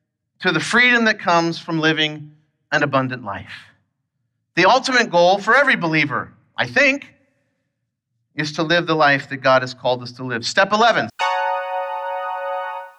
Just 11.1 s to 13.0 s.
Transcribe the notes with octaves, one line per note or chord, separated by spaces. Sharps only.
C#5 F#5 A5 A#5 D#6 F#6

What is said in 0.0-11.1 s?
to the freedom that comes from living an abundant life. The ultimate goal for every believer, I think, is to live the life that God has called us to live. Step 11.